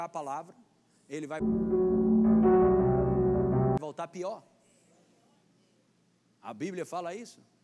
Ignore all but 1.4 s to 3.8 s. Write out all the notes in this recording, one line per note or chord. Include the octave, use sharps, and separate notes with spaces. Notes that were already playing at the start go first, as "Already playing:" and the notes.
Already playing: A1 A2 F#3
A1
F#3
A1
A2
A1
F#3 F#4
C2
C3
C2
F#3
C2
C3 G4